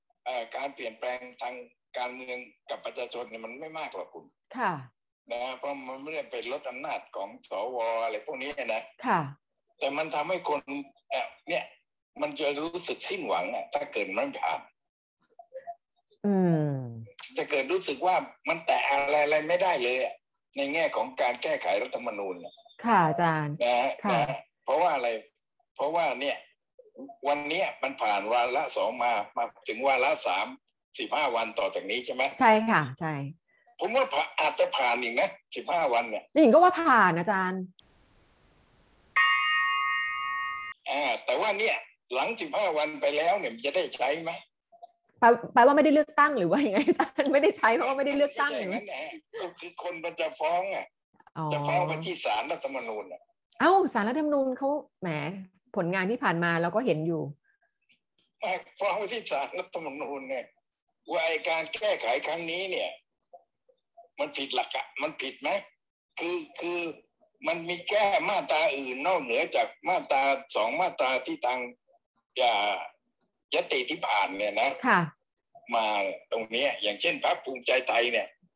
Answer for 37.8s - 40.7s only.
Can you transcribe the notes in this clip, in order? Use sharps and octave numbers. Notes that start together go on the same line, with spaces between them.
C#6 D#6 A#6 C7 C#7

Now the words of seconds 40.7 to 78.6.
อ่าแต่ว่าเนี่ยหลังสิบห้าวันไปแล้วเนี่ยมันจะได้ใช้ไหมแปลแปลว่าไม่ได้เลือกตั้งหรือว่ายังไงอาจารย์ไม่ได้ใช้เพราะว่าไม่ได้เลือกตั้งไม่หใช่รือนั้นนะฮะก็คือคนมันจะฟ้องอะอ๋อจะฟ้องไปที่ศาลรัฐธรรมนูญน่ะเอ้าสารรัฐธรรมนูญเขาแหมผลงานที่ผ่านมาเราก็เห็นอยู่ไม่ฟ้องไปที่ศาลรัฐธรรมนูญเนี่ยว่าไอการแก้ไขครั้งนี้เนี่ยมันผิดหลักอะมันผิดไหมคือคือมันมีแก้มาตราอื่นนอกเหนือจากมาตราสองมาตราที่ทางอย่ายติที่ผ่านเนี่ยนะค่ะมาตรงเนี้ยอย่างเช่นพรรคภูมิใจไทยเนี่ย